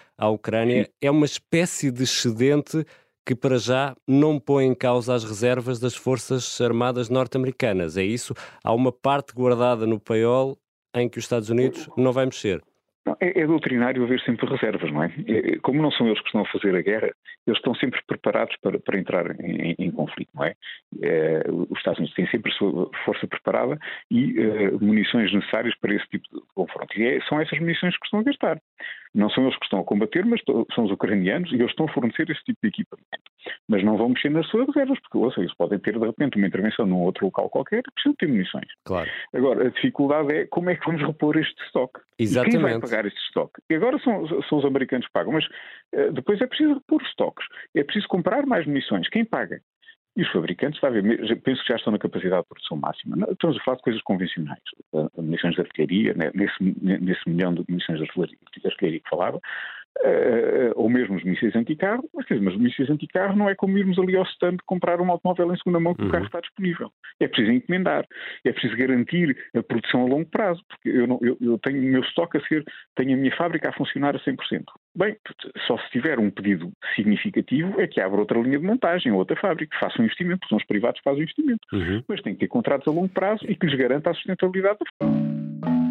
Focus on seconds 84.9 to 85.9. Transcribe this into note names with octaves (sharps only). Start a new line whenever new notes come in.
D#3 A3 C#4 D#4
E3 B3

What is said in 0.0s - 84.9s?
à Ucrânia, é uma espécie de excedente que para já não põe em causa as reservas das forças armadas norte-americanas. É isso? Há uma parte guardada no paiol em que os Estados Unidos não vai mexer. É, é, doutrinário haver sempre reservas, não é? é? Como não são eles que estão a fazer a guerra, eles estão sempre preparados para, para entrar em, em, conflito, não é? é? Os Estados Unidos têm sempre a sua força preparada e uh, munições necessárias para esse tipo de confronto. E é, são essas munições que estão a gastar. Não são eles que estão a combater, mas são os ucranianos e eles estão a fornecer esse tipo de equipamento. Mas não vão mexer nas suas reservas, porque ou seja, eles podem ter de repente uma intervenção num outro local qualquer e precisam ter munições. Claro. Agora, a dificuldade é como é que vamos repor este estoque. Exatamente. E quem vai pagar este estoque? E agora são, são os americanos que pagam, mas uh, depois é preciso repor estoques. É preciso comprar mais munições. Quem paga? E os fabricantes, vai ver, penso que já estão na capacidade de produção máxima. Estamos a falar de coisas convencionais, munições de artilharia, né, nesse, nesse milhão de munições de artilharia que falava, uh, ou mesmo os mísseis anticarro, mas, quer dizer, mas os mísseis anticarro não é como irmos ali ao stand comprar um automóvel em segunda mão que uhum. o carro está disponível. É preciso encomendar, é preciso garantir a produção a longo prazo, porque eu, não, eu, eu tenho o meu estoque a ser, tenho a minha fábrica a funcionar a 100%. Bem, só se tiver um pedido significativo é que abra outra linha de montagem, outra fábrica, faça um investimento, são os privados que fazem o investimento. Uhum. Mas tem que ter contratos a longo prazo e que lhes garanta a sustentabilidade da